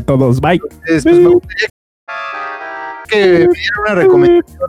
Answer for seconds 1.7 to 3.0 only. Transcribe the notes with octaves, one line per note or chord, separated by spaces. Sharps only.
C#5 E5 F5 A5 D6 D#6
D#4 G4 G#4 C#5
E4 G4 A#4